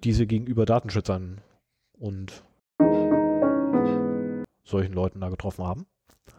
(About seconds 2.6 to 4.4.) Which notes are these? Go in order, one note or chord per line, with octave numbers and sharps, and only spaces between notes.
E2 D#3 G#3 D#4
D#4
C#4
G#2 E3 G#3 B3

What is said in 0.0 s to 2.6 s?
die sie gegenüber Datenschützern und